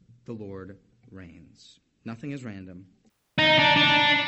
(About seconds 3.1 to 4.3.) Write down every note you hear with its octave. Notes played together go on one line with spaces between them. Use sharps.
D#4
D4
D4